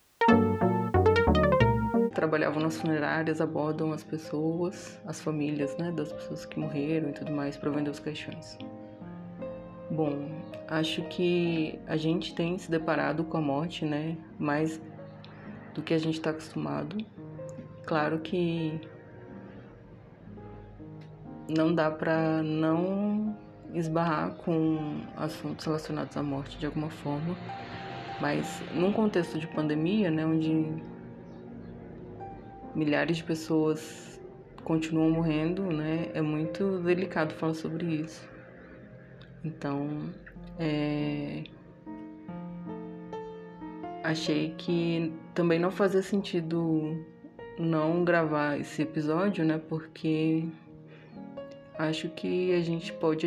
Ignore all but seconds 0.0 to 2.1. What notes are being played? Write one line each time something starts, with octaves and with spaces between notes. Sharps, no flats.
A#4
G2 F#3 A#3 A4
A#2 F#3 A#3
F#2 D#3 G3 F#4
A4
A#4
D#2 D3 F#3 A3
D#5
D5
C5
C2 A#2 A3 A#4
G3 A#3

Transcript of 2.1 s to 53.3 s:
trabalhavam nas funerárias abordam as pessoas, as famílias, né, das pessoas que morreram e tudo mais para vender os caixões. Bom, acho que a gente tem se deparado com a morte, né, mais do que a gente está acostumado. Claro que não dá para não esbarrar com assuntos relacionados à morte de alguma forma, mas num contexto de pandemia, né, onde milhares de pessoas continuam morrendo, né? É muito delicado falar sobre isso. Então, é... achei que também não fazia sentido não gravar esse episódio, né? Porque acho que a gente pode